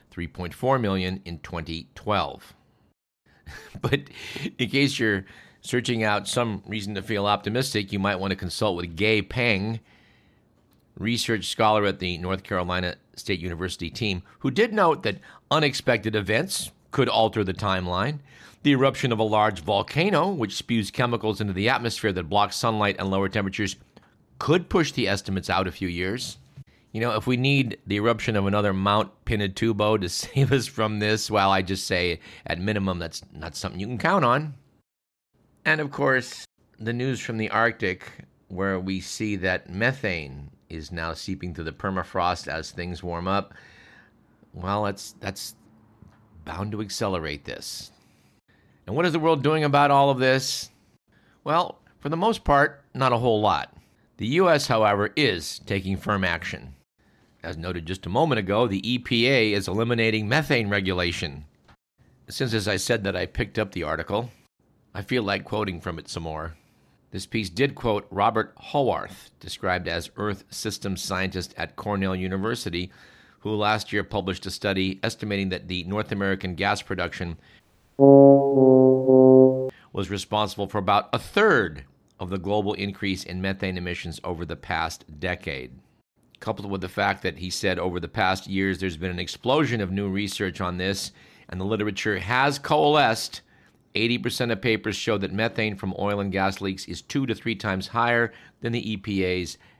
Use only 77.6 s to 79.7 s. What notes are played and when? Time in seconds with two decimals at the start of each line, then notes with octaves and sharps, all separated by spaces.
78.00 C#3
78.54 C3
79.07 C3